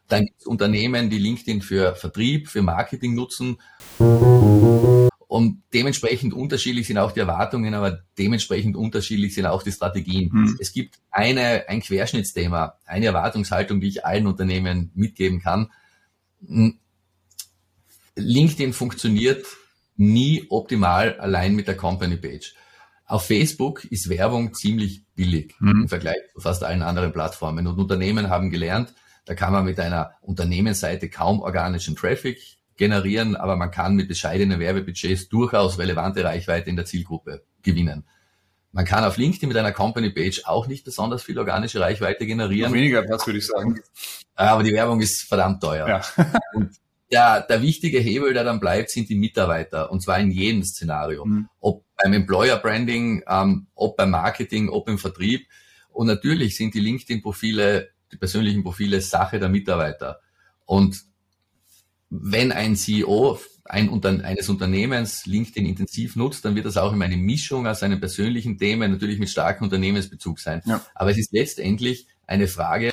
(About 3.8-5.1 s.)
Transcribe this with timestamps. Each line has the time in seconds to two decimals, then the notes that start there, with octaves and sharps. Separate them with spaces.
4.00 A#2
4.22 B2
4.41 G#2
4.62 A#2
4.83 B2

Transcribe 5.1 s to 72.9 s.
und dementsprechend unterschiedlich sind auch die Erwartungen, aber dementsprechend unterschiedlich sind auch die Strategien. Mhm. Es gibt eine, ein Querschnittsthema, eine Erwartungshaltung, die ich allen Unternehmen mitgeben kann. Hm, LinkedIn funktioniert nie optimal allein mit der Company Page. Auf Facebook ist Werbung ziemlich billig mhm. im Vergleich zu fast allen anderen Plattformen. Und Unternehmen haben gelernt, da kann man mit einer Unternehmensseite kaum organischen Traffic generieren, aber man kann mit bescheidenen Werbebudgets durchaus relevante Reichweite in der Zielgruppe gewinnen. Man kann auf LinkedIn mit einer Company Page auch nicht besonders viel organische Reichweite generieren. Noch weniger Platz, würde ich sagen. Aber die Werbung ist verdammt teuer. Ja. Und der, der wichtige Hebel, der dann bleibt, sind die Mitarbeiter. Und zwar in jedem Szenario. Mhm. Ob beim Employer Branding, ähm, ob beim Marketing, ob im Vertrieb. Und natürlich sind die LinkedIn-Profile, die persönlichen Profile Sache der Mitarbeiter. Und wenn ein CEO ein, eines Unternehmens LinkedIn intensiv nutzt, dann wird das auch immer eine Mischung aus einem persönlichen Themen, natürlich mit starkem Unternehmensbezug sein. Ja. Aber es ist letztendlich eine Frage